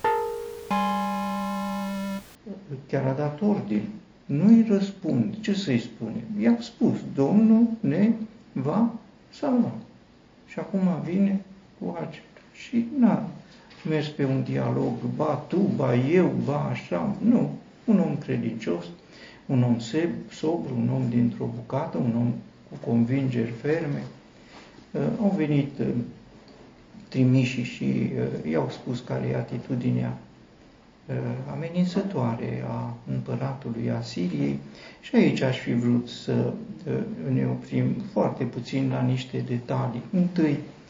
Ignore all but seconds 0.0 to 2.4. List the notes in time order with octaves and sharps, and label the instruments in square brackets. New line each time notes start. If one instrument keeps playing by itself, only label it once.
[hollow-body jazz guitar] G#4 A#4 A5
[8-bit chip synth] G3 [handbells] G#5 C6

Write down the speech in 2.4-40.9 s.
chiar a dat ordin nu-i răspund. Ce să-i spune? I-am spus, Domnul ne va salva. Și acum vine cu acest. Și n-a mers pe un dialog, ba tu, ba eu, ba așa. Nu. Un om credincios, un om seb, sobru, un om dintr-o bucată, un om cu convingeri ferme. Uh, au venit uh, trimișii și uh, i-au spus care e atitudinea Uh, amenințătoare a împăratului Asiriei și aici aș fi vrut să uh, ne oprim foarte puțin la niște detalii. Întâi,